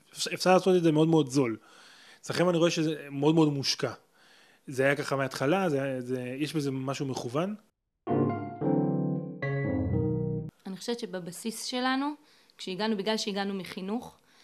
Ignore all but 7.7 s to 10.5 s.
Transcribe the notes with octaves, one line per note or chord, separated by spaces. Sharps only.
G#2 C#3 A#3 D4 F4 F#4
F5
D3 E3 F#3 C4
C#3 C#5 B6
F2 G#2
B1 D#3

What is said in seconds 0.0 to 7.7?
אפשר לעשות את זה מאוד מאוד זול. אצלכם אני רואה שזה מאוד מאוד מושקע. זה היה ככה מההתחלה, זה, זה, יש בזה משהו מכוון?